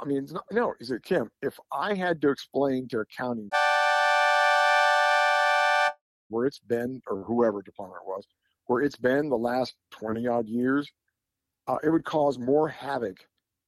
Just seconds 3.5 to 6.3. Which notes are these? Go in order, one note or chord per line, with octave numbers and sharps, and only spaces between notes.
D5 F#5 G5 A5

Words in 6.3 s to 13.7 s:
where it's been or whoever department it was, where it's been the last twenty odd years, uh, it would cause more havoc.